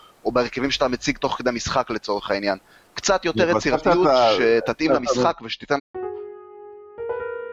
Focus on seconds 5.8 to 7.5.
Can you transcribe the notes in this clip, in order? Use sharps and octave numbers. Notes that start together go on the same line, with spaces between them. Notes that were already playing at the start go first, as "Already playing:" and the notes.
F#4
G#4
A#4
B4
A#4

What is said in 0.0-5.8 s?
או בהרכבים שאתה מציג תוך כדי משחק לצורך העניין. קצת יותר יצירתיות שתתאים למשחק ושתיתן